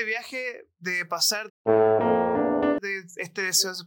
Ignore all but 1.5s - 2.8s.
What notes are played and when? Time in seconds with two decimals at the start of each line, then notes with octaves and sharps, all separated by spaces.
1.67 A2 A3
2.01 F2 A#3
2.35 E2 D4
2.63 D4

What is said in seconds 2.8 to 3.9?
de este deseo de ser